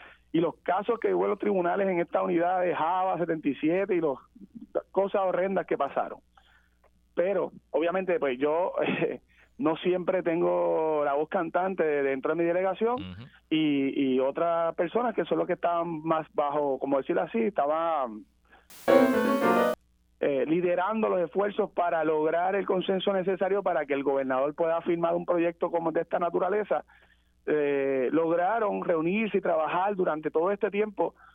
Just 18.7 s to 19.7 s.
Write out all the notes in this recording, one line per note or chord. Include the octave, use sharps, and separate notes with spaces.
B3 C4 E4 A#4 C#5
C5
A3 B4
C#4
F#3 A#3 D4 F4 C5
B4 D5 D#5